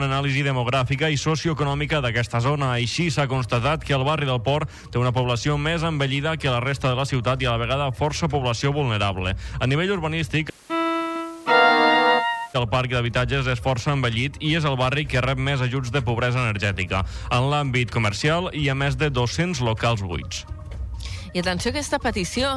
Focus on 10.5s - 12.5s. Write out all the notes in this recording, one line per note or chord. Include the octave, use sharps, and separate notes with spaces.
E4
D#3 A#3 B3 F5 A#5 F6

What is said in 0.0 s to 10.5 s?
anàlisi demogràfica i socioeconòmica d'aquesta zona. Així s'ha constatat que el barri del Port té una població més envellida que la resta de la ciutat i a la vegada força població vulnerable. A nivell urbanístic,